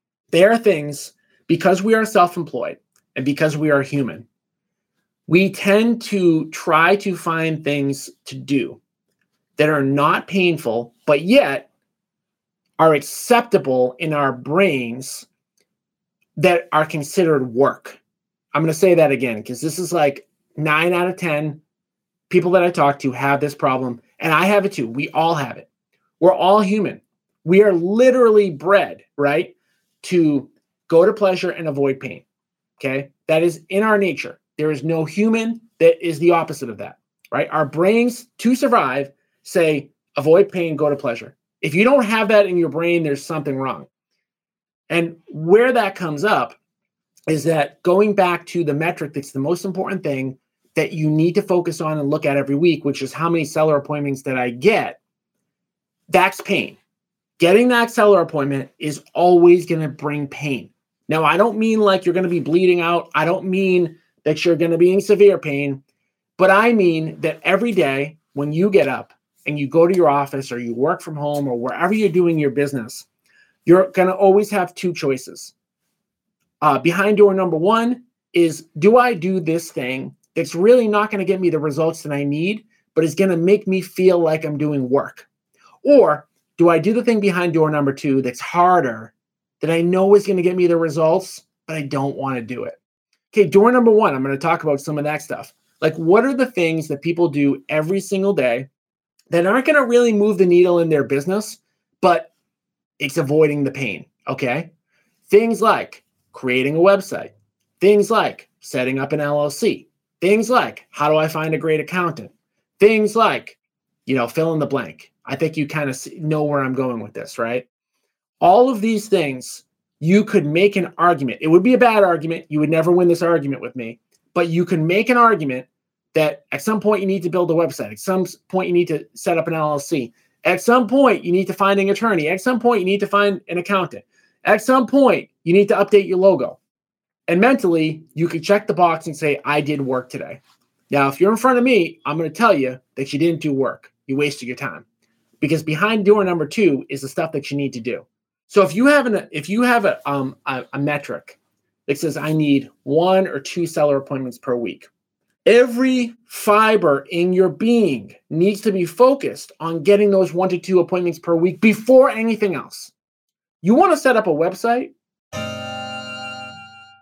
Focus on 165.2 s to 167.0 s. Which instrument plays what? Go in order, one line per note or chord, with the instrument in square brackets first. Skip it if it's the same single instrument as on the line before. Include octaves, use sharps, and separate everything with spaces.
[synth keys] G2 B2 A3 [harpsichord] C4 D#4 D5 [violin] G5 F6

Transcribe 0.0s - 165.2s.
They are things because we are self-employed and because we are human. We tend to try to find things to do that are not painful, but yet are acceptable in our brains that are considered work. I'm going to say that again because this is like nine out of 10 people that I talk to have this problem. And I have it too. We all have it. We're all human. We are literally bred, right, to go to pleasure and avoid pain. Okay. That is in our nature. There is no human that is the opposite of that, right? Our brains to survive say avoid pain, go to pleasure. If you don't have that in your brain, there's something wrong. And where that comes up is that going back to the metric that's the most important thing that you need to focus on and look at every week, which is how many seller appointments that I get, that's pain. Getting that seller appointment is always going to bring pain. Now, I don't mean like you're going to be bleeding out. I don't mean that you're going to be in severe pain, but I mean that every day when you get up and you go to your office or you work from home or wherever you're doing your business, you're going to always have two choices. Uh, behind door number one is do I do this thing that's really not going to get me the results that I need, but is going to make me feel like I'm doing work? Or do I do the thing behind door number two that's harder, that I know is going to get me the results, but I don't want to do it? Okay, door number one, I'm going to talk about some of that stuff. Like, what are the things that people do every single day that aren't going to really move the needle in their business, but it's avoiding the pain? Okay. Things like creating a website, things like setting up an LLC, Things like how do I find a great accountant? Things like, you know, fill in the blank. I think you kind of know where I'm going with this, right? All of these things, you could make an argument. It would be a bad argument. You would never win this argument with me, but you can make an argument that at some point you need to build a website. At some point you need to set up an LLC. At some point you need to find an attorney. At some point you need to find an accountant. At some point you need to update your logo. And mentally, you can check the box and say, I did work today. Now, if you're in front of me, I'm going to tell you that you didn't do work. You wasted your time. Because behind door number two is the stuff that you need to do. So if you have an if you have a um a, a metric that says I need one or two seller appointments per week, every fiber in your being needs to be focused on getting those one to two appointments per week before anything else. You want to set up a website?